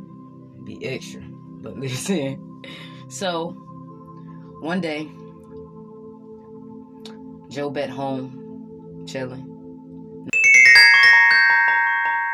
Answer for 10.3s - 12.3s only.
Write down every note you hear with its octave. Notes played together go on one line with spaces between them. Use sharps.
E7
C#7
C7
A#6
A#5 G#6
C#6
A#6
A#5
A#5 G6
A#5
A#5
C#6
A#5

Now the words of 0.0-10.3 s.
Be extra. But listen. So one day, Job at home, chilling, and